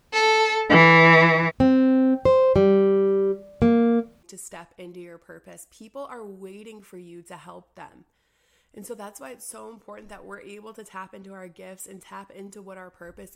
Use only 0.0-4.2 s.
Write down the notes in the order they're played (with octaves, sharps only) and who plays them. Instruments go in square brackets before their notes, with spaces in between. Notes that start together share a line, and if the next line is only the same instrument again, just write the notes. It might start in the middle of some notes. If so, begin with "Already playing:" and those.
[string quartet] A4
E3
[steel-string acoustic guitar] C4
C5
G3
A#3